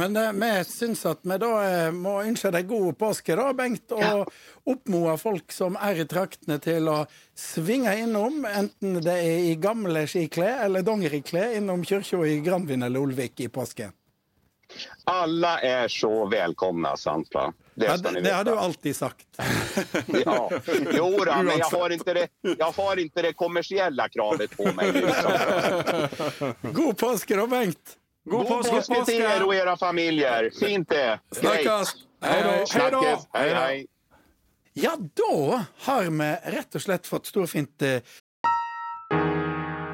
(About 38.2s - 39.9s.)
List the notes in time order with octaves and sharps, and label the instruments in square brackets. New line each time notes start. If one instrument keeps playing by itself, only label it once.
[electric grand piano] A#5 E6
E2 D#3 G#4